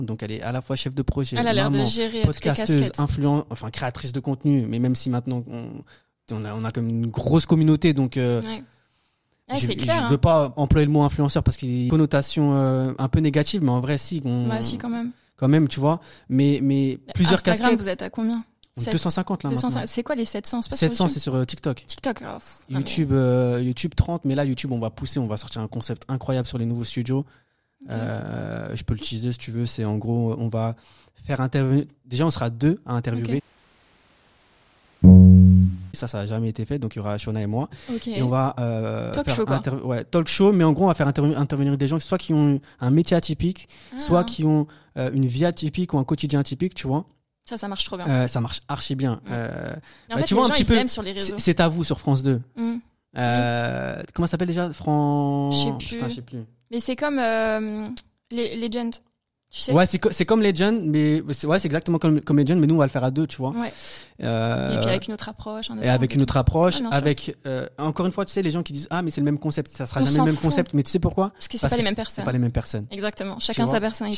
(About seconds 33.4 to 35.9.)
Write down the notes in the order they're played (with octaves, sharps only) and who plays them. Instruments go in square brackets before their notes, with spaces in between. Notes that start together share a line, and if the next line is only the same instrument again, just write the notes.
[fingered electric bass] F#2